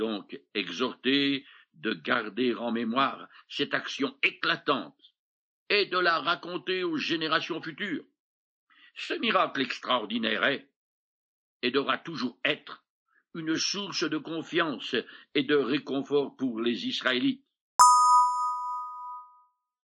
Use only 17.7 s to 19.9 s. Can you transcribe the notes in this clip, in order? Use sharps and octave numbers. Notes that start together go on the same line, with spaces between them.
B5 D#6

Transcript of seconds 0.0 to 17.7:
donc exhorté de garder en mémoire cette action éclatante et de la raconter aux générations futures. Ce miracle extraordinaire est et devra toujours être une source de confiance et de réconfort pour les Israélites